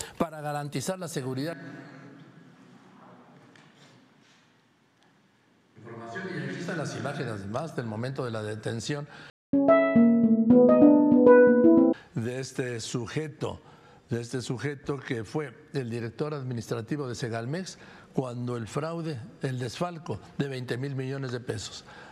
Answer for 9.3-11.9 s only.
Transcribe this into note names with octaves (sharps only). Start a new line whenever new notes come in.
C#4
E5
A#3
A3
B3
D#5
D4
B3
B4
A#3
E4
C4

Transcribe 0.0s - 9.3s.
para garantizar la seguridad. Información y aquí están las imágenes además del momento de la detención